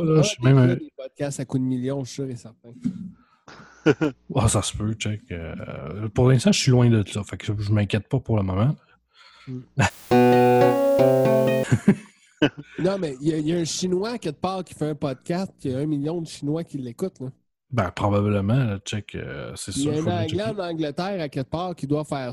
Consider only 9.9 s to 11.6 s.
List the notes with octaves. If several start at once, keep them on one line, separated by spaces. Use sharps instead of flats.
B2
D#5
C#4
C3
A3
D#5